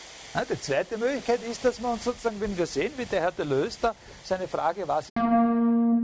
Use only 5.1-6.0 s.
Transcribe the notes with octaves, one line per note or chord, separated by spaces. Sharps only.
A#3